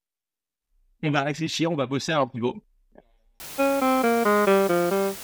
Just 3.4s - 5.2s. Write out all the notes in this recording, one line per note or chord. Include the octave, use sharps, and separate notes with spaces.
C#4
C4
A#3
G#3
G3
F3
G3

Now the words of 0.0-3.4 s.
on va réfléchir, on va bosser à un pivot